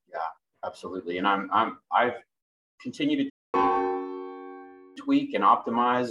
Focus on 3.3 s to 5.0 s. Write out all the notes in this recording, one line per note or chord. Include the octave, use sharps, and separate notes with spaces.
C#4 F#4 A#4 G5 A5 C#6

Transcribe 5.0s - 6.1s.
to tweak and optimize,